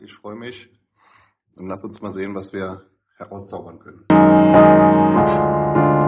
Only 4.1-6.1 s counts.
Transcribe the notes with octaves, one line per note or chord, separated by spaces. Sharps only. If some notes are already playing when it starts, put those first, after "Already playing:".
Already playing: F#2 D#3 G#3 D#4
F#2 D#3 G#3 D#4
D2 D3 G#3 D4 F4
D2 D3 G#3 D4 F4